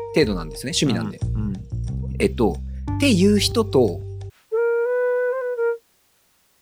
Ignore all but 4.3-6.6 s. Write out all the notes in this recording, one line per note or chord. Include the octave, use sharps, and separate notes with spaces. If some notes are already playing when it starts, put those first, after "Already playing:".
A4
A#4
B4
C5
B4
A#4